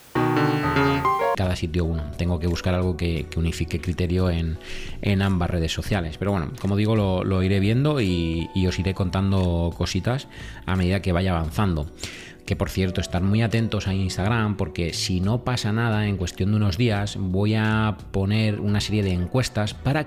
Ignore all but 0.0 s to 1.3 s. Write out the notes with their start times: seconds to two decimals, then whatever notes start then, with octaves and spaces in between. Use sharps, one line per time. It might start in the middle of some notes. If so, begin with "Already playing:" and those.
0.15 B2 D#3
0.36 D3
0.63 E1
0.76 C#3
1.05 G4 C6
1.19 A#4 C#5 F5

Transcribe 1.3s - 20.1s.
cada sitio uno. Tengo que buscar algo que, unifique criterio en, ambas redes sociales. Pero bueno, como digo, lo, iré viendo y os iré contando cositas a medida que vaya avanzando que por cierto, estar muy atentos a Instagram porque si no pasa nada en cuestión de unos días voy a poner una serie de encuestas para